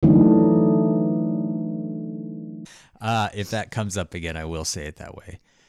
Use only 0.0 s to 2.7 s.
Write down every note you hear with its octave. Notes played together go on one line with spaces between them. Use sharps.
D3 E3 F#3 A3 D4 D#4